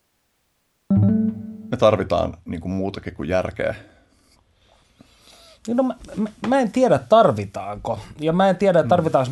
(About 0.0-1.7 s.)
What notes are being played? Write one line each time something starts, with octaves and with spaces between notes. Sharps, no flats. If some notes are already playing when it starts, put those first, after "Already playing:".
G3
G#2
G3
A3